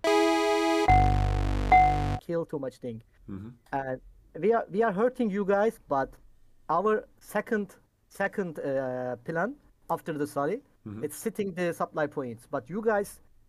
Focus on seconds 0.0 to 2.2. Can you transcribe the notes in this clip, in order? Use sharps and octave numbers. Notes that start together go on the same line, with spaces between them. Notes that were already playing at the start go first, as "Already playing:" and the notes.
E4 G#4
G1 F#5
F#5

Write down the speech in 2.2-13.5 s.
kill too much thing. Mm-hmm. And we are we are hurting you guys, but our second second uh, plan after the study, Mhm. it's sitting the supply points. But you guys,